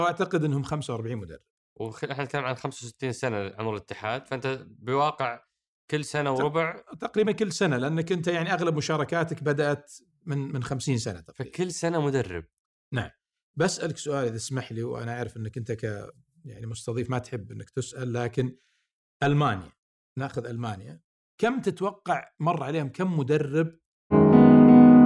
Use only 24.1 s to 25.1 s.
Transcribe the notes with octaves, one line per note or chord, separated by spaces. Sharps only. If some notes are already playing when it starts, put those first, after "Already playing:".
Already playing: F#2 D#3 G#3
B3
B3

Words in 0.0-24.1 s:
وأعتقد إنهم 45 مدرب. وإحنا نتكلم عن 65 سنة عمر الاتحاد فأنت بواقع كل سنة وربع تقريبا كل سنة لأنك أنت يعني أغلب مشاركاتك بدأت من من 50 سنة تقريبا. فكل سنة مدرب. نعم. بسألك سؤال إذا تسمح لي وأنا أعرف إنك أنت ك يعني مستضيف ما تحب إنك تسأل لكن ألمانيا نأخذ ألمانيا. كم تتوقع مر عليهم كم مدرب